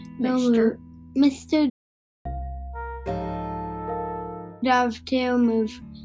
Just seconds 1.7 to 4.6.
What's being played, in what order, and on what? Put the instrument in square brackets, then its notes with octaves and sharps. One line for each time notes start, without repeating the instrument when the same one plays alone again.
[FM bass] C2 [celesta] F5
[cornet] A#4
[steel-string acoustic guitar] G#2 F3 D#4 [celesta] G4 C#5 F5 [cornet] A4
[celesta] A#4 F5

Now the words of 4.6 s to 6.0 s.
Dovetail moved,